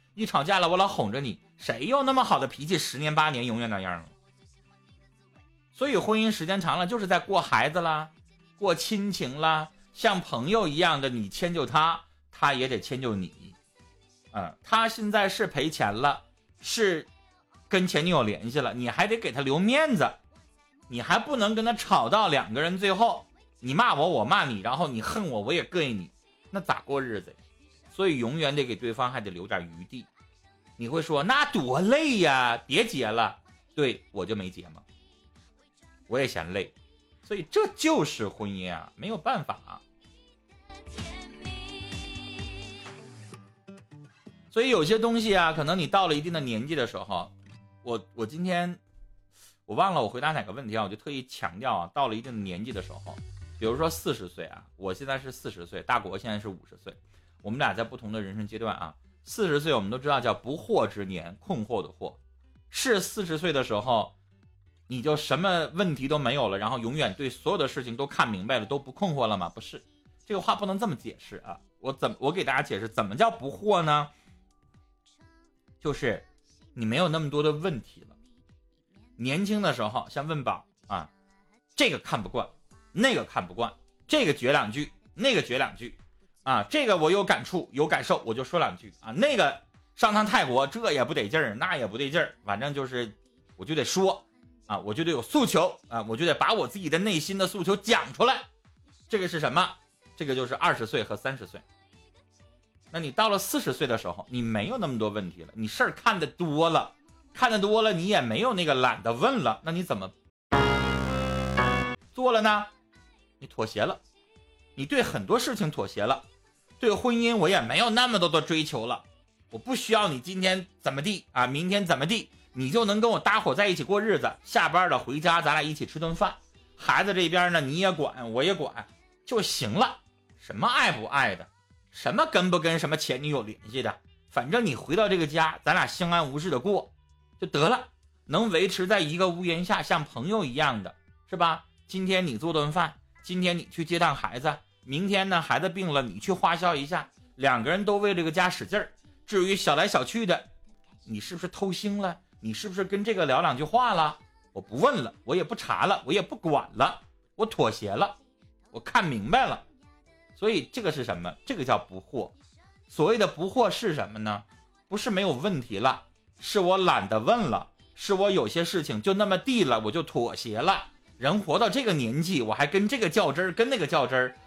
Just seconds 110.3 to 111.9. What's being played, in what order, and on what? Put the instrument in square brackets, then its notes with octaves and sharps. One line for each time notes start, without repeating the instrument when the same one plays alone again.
[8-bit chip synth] C2 [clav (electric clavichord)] A#2 C#3 [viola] G#4 A#4
[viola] C4
[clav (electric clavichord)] B2 C#5 [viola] B3 C#6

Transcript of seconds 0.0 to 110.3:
一吵架了，我老哄着你，谁有那么好的脾气？十年八年，永远那样了。所以婚姻时间长了，就是在过孩子啦，过亲情啦，像朋友一样的，你迁就他，他也得迁就你。嗯，他现在是赔钱了，是跟前女友联系了，你还得给他留面子，你还不能跟他吵到两个人最后，你骂我，我骂你，然后你恨我，我也膈应你，那咋过日子？所以永远得给对方还得留点余地。你会说那多累呀，别结了。对我就没结嘛，我也嫌累。所以这就是婚姻啊，没有办法。所以有些东西啊，可能你到了一定的年纪的时候，我我今天我忘了我回答哪个问题啊，我就特意强调啊，到了一定的年纪的时候，比如说四十岁啊，我现在是四十岁，大国现在是五十岁。我们俩在不同的人生阶段啊，四十岁我们都知道叫不惑之年，困惑的惑，是四十岁的时候，你就什么问题都没有了，然后永远对所有的事情都看明白了，都不困惑了吗？不是，这个话不能这么解释啊！我怎我给大家解释，怎么叫不惑呢？就是你没有那么多的问题了。年轻的时候像问宝啊，这个看不惯，那个看不惯，这个绝两句，那个绝两句。啊，这个我有感触有感受，我就说两句啊。那个上趟泰国，这也不得劲儿，那也不对劲儿，反正就是我就得说啊，我就得有诉求啊，我就得把我自己的内心的诉求讲出来。这个是什么？这个就是二十岁和三十岁。那你到了四十岁的时候，你没有那么多问题了，你事儿看得多了，看得多了，你也没有那个懒得问了，那你怎么